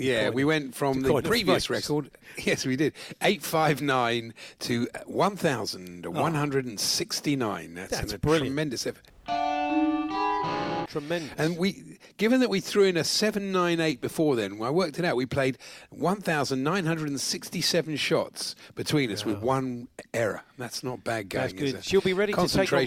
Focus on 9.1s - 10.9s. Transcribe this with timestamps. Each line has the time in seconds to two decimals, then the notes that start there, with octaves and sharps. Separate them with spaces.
9.28 D4 F5 F#5 A5
9.70 D#4
10.11 G4 G#4 B5
10.44 E3 F3 D4 G#4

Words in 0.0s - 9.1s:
Yeah, we went from the previous record. Yes, we did. 859 to 1,169. That's, That's a brilliant. tremendous effort.